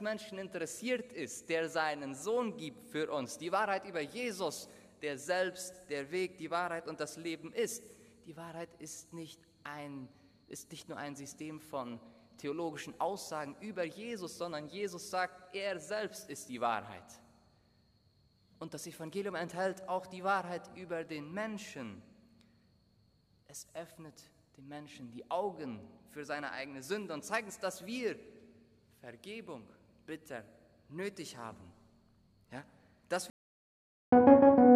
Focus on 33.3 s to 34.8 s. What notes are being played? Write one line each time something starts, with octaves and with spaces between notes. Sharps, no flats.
B3
C#4
C#4
B3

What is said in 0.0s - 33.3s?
Menschen interessiert ist, der seinen Sohn gibt für uns. Die Wahrheit über Jesus, der selbst der Weg, die Wahrheit und das Leben ist. Die Wahrheit ist nicht, ein, ist nicht nur ein System von theologischen Aussagen über Jesus, sondern Jesus sagt, er selbst ist die Wahrheit. Und das Evangelium enthält auch die Wahrheit über den Menschen. Es öffnet den Menschen die Augen für seine eigene Sünde und zeigt uns, dass wir Vergebung bitter nötig haben. Ja? Dass